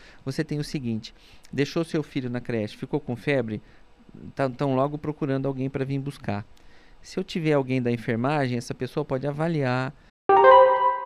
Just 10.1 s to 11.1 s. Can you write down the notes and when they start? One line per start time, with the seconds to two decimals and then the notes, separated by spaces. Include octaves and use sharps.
10.29 G4
10.37 A#5
10.44 C5
10.51 B5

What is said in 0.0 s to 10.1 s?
você tem o seguinte: deixou seu filho na creche, ficou com febre, estão tá, logo procurando alguém para vir buscar. Se eu tiver alguém da enfermagem, essa pessoa pode avaliar,